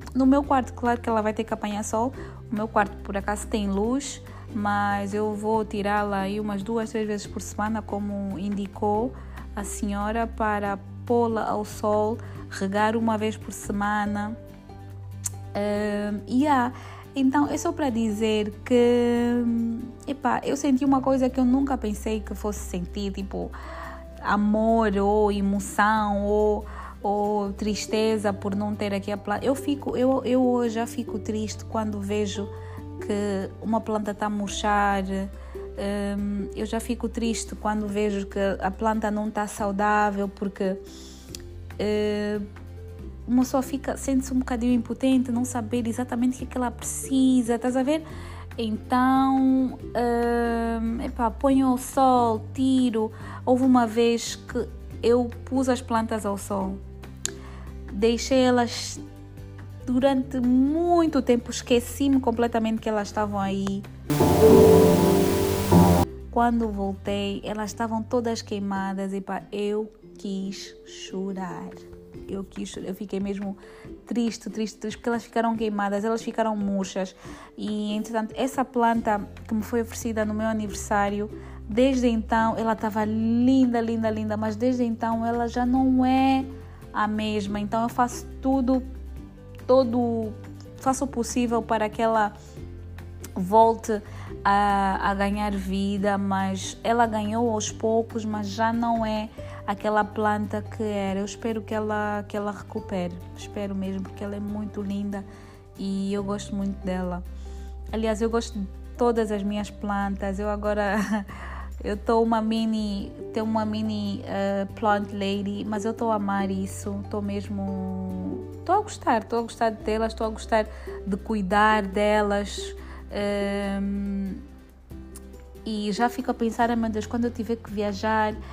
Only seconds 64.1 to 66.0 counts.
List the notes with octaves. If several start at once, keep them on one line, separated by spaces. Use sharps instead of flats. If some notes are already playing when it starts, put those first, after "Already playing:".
Already playing: D3
F2 F3
A3
G2 G3
F2 F3